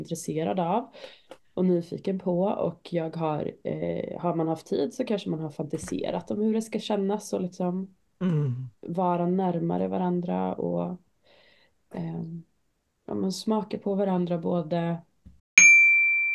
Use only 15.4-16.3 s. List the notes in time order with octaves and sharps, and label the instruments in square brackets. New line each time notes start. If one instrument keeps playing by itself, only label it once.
[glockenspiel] D7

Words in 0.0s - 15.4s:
intresserad av och nyfiken på och jag har, eh, har man haft tid så kanske man har fantiserat om hur det ska kännas och liksom vara närmare varandra och eh, ja, men smaka på varandra både,